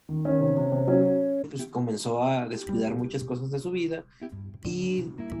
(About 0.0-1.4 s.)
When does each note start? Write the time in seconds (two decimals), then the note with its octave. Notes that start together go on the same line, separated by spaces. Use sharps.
0.09 D#3
0.25 D#3 C#4
0.40 C3
0.57 C3
0.72 C3
0.87 F#3 C#4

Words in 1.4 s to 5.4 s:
pues comenzó a descuidar muchas cosas de su vida y